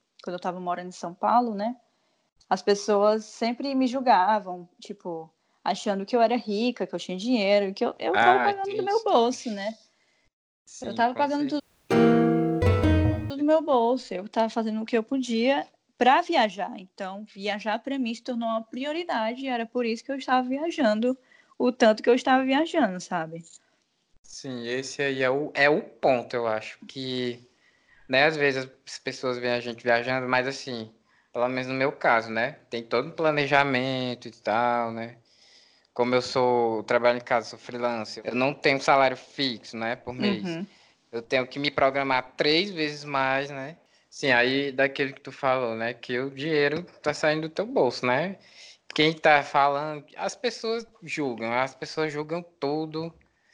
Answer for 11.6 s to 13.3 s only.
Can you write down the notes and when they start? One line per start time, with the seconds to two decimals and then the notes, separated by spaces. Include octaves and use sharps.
11.91 E3 A#3 G4
12.62 F#2 A3 B4
12.83 F2 D#4
13.05 A2